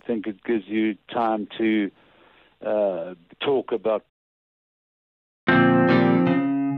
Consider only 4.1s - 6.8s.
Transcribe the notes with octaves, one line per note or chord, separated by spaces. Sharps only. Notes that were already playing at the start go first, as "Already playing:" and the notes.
D2 A#2 F3 C4
A#2 D#3 G3
C#3